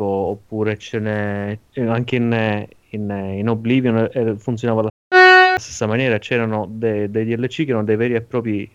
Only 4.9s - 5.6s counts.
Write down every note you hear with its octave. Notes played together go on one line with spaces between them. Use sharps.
F#4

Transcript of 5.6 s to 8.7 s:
stessa maniera, c'erano dei, dei DLC che erano dei veri e propri